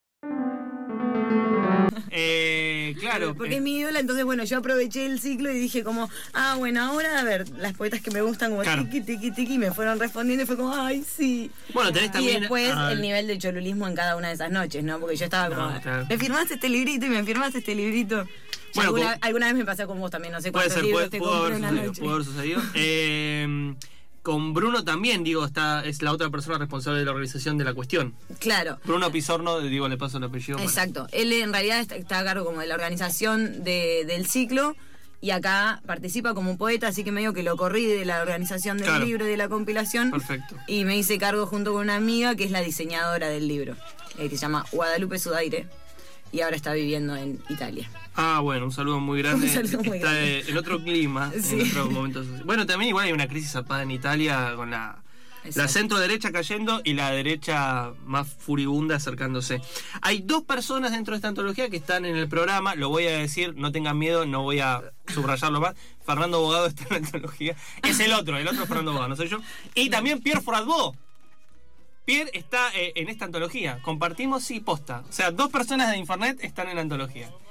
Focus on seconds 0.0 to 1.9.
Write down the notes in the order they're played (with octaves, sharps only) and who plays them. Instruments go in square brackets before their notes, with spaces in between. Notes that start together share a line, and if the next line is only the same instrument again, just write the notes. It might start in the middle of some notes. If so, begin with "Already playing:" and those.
[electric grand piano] D4
C4
B3
A3
B3
A3
A3
A3
G3
F#3
G3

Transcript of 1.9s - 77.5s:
Eh, claro. Porque eh, es mi ídola, entonces bueno, yo aproveché el ciclo y dije como, ah, bueno, ahora a ver, las poetas que me gustan como Claro. tiki, tiki, tiki, me fueron respondiendo y fue como, ay, sí. Bueno, tenés Y también. después al- el nivel de cholulismo en cada una de esas noches, ¿no? Porque yo estaba No, como, claro. me firmaste este librito y me firmaste este librito. Bueno, alguna, vez me pasó con vos también, no sé Puede cuántos ser, libros puede, te pudo haber una sucedido. noche. pudo haber sucedido. Eh, con Bruno también, digo, está, es la otra persona responsable de la organización de la cuestión. Claro. Bruno Pizorno, digo, le paso el apellido. para- Exacto. Él en realidad está, está a cargo como de la organización de- del ciclo y acá participa como poeta, así que medio que lo corrí de la organización del Claro. libro y de la compilación. Perfecto. Y me hice cargo junto con una amiga que es la diseñadora del libro, eh, que se llama Guadalupe Sudaire y ahora está viviendo en Italia. Ah, bueno, un saludo muy grande. Un saludo muy Está grande. en otro clima, Sí. en otro momento. Bueno, también igual hay una crisis zapada en Italia con la, centro derecha cayendo y la derecha más furibunda acercándose. Hay dos personas dentro de esta antología que están en el programa, lo voy a decir, no tengan miedo, no voy a subrayarlo más. Fernando Bogado está en la antología. Es el otro, el otro es Fernando Bogado, no soy yo. Y también Pierre Fradbo. Pierre está eh, en esta antología. Compartimos, sí, posta. O sea, dos personas de Infernet están en la antología.